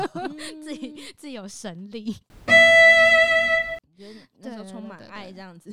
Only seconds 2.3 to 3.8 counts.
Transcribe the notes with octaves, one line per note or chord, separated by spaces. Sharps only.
E5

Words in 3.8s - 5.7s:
觉得那时候充满爱这样子。